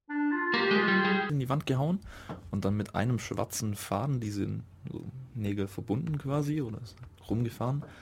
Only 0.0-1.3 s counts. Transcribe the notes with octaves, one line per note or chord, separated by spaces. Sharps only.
D4
F4
F4
A#3 G4
G#3
F4
G3
G#4
G3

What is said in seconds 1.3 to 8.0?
in die Wand gehauen und dann mit einem schwarzen Faden diese Nägel verbunden quasi oder rumgefahren